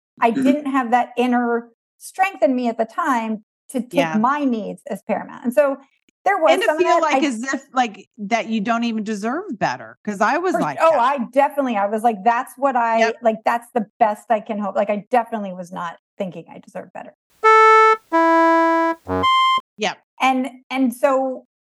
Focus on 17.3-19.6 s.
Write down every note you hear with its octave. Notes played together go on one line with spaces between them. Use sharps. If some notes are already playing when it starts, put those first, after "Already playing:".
A4
E4
F#2
C6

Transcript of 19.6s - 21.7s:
yeah And and so,